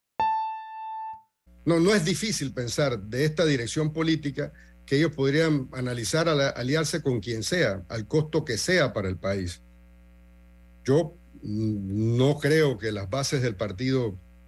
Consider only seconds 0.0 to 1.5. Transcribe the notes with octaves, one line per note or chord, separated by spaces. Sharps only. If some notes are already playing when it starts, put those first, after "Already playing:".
A5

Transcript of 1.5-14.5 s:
no, no es difícil pensar de esta dirección política que ellos podrían analizar aliarse con quien sea, al costo que sea para el país. Yo no creo que las bases del partido,